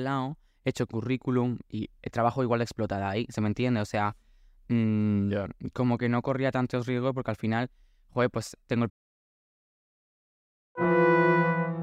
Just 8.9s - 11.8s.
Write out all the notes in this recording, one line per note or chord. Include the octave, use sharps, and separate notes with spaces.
E3 F3 F4 B4